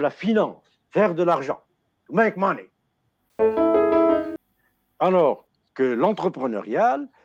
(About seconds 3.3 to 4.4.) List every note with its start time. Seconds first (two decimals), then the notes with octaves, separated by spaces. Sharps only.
3.39 A3
3.57 E4
3.74 G#4
3.92 E4
4.09 D#4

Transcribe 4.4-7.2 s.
Alors que l'entrepreneurial